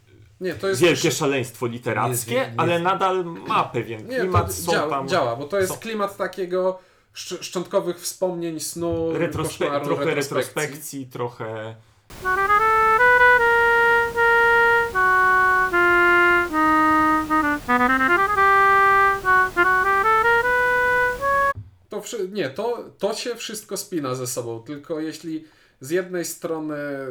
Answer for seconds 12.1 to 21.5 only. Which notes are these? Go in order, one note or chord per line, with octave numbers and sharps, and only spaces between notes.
F#4
G4
G#4
A4
B4
B4
A#4
A#4
F#4
F4
D#4
D#4
D4
B3
B3
C4
C4
F4
G4
G#4
G4
F#4
F4
F#4
G4
A4
A#4
B4
C#5